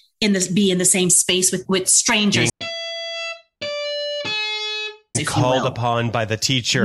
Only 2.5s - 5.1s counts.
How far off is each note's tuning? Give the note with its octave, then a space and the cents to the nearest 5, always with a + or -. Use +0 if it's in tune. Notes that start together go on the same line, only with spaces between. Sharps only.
E5 +25
D5 -5
G#4 +45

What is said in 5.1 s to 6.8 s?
Being if called upon by the teacher.